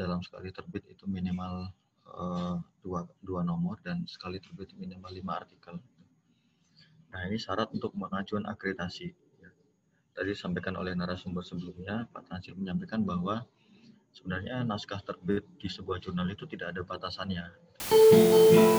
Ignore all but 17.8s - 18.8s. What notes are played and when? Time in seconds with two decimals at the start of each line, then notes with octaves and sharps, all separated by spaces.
17.91 A4
18.12 F3 A3 E4
18.32 A4
18.52 F3 A3 E4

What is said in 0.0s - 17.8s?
dalam sekali terbit itu minimal uh, dua, dua nomor dan sekali terbit minimal lima artikel. Nah ini syarat untuk pengajuan akreditasi. Ya. Tadi disampaikan oleh narasumber sebelumnya, Pak Tansil menyampaikan bahwa sebenarnya naskah terbit di sebuah jurnal itu tidak ada batasannya.